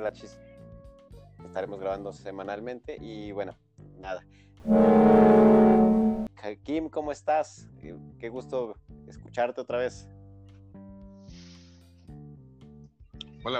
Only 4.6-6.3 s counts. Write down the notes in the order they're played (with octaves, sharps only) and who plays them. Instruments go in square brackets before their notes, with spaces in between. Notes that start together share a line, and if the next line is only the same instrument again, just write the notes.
[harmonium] D#3 F#3 G#3 [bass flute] A3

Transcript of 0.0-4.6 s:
la chispa. Estaremos grabando semanalmente y bueno, nada,